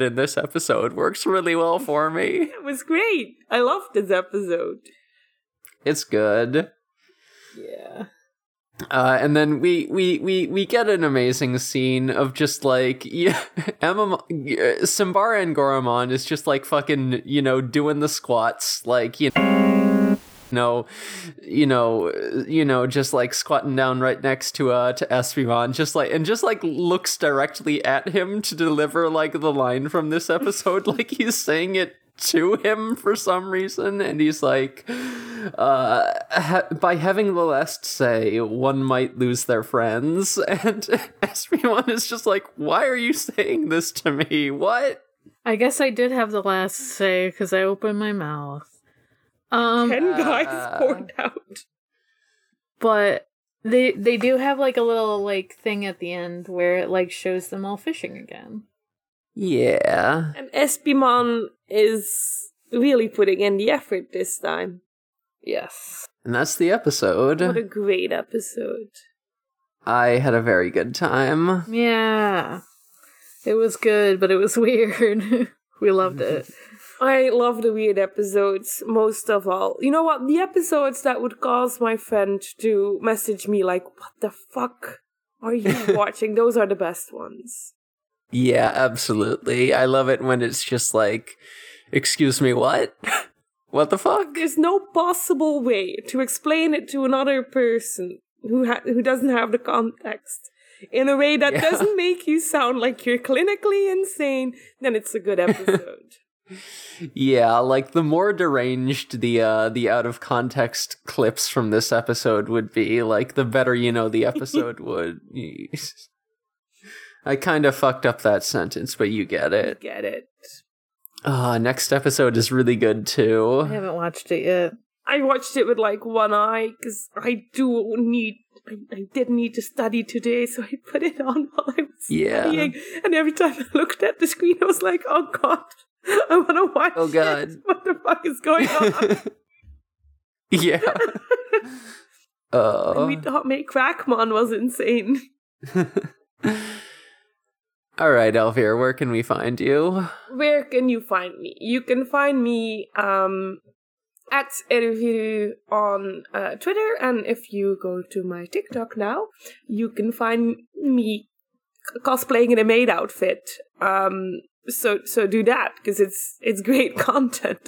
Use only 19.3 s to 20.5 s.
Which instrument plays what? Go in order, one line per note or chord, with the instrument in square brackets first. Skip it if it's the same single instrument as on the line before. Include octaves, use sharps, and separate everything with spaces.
[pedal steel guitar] G3 G#3 C4 C#5 F5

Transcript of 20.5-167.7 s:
know you know you know just like squatting down right next to uh to Espimon just like and just like looks directly at him to deliver like the line from this episode. Like he's saying it to him for some reason and he's like uh ha- by having the last say one might lose their friends and Espimon is just like why are you saying this to me what I guess I did have the last say because I opened my mouth. Um, Ten Uh, guys poured out. but they they do have like a little like thing at the end where it like shows them all fishing again. Yeah And Espimon is really putting in the effort this time. Yes. and that's the episode What a great episode. i had a very good time Yeah. It was good, but it was weird. we loved it. I love the weird episodes most of all. You know what? The episodes that would cause my friend to message me like, "What the fuck are you watching?" Those are the best ones. Yeah absolutely i love it when it's just like excuse me what what the fuck There's no possible way to explain it to another person who ha- who doesn't have the context in a way that Yeah. doesn't make you sound like you're clinically insane. Then it's a good episode. Yeah, like the more deranged the uh the out of context clips from this episode would be, like the better you know the episode would. I kind of fucked up that sentence, but you get it. Get it? Ah, next episode is really good too. I haven't watched it yet. I watched it with like one eye because I do need. I, I did need to study today, so I put it on while I was Yeah. studying. And every time I looked at the screen, I was like, "Oh God, I want to watch." Oh, it. God. what the fuck is going on? yeah. and we Uh, thought May Crackmon was insane. all right, Elvira, where can we find you? Where can you find me? You can find me um at Erviru on uh, Twitter, and if you go to my TikTok now, you can find me cosplaying in a maid outfit. Um, so so do that because it's it's great content.